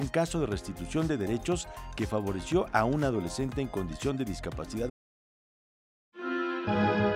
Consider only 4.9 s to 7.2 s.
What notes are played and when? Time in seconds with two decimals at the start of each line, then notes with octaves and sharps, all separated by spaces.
6.18 C4 E4 F4
6.67 G#2 F3 G#3 G#4 B4 G#5